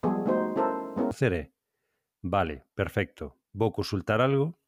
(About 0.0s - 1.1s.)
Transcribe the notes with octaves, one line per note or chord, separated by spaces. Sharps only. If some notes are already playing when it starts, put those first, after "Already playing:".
F3 G3 G#3 B3 G#4 A4
A3 B3 D#4 F#4 C5
C#4 E4 A4 A#4 C5
G#3 B3 C#4 E4 A#4